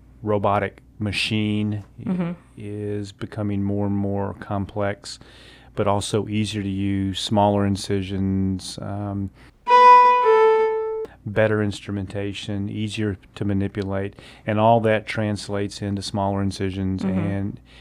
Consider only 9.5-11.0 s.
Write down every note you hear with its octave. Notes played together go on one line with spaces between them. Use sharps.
B4
A4